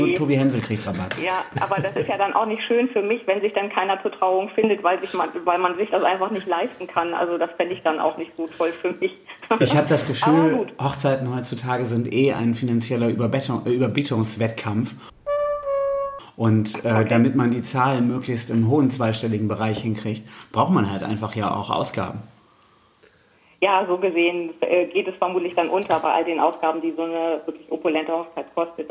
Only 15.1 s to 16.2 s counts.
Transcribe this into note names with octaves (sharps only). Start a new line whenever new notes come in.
D5
C#5